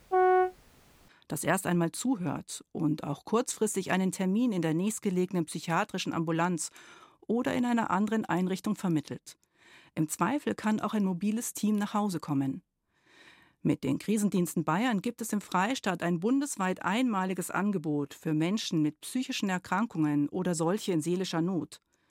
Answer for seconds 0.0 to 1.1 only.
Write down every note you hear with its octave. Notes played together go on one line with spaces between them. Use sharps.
F#4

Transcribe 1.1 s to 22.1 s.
das erst einmal zuhört und auch kurzfristig einen Termin in der nächstgelegenen psychiatrischen Ambulanz oder in einer anderen Einrichtung vermittelt. Im Zweifel kann auch ein mobiles Team nach Hause kommen. Mit den Krisendiensten Bayern gibt es im Freistaat ein bundesweit einmaliges Angebot für Menschen mit psychischen Erkrankungen oder solche in seelischer Not,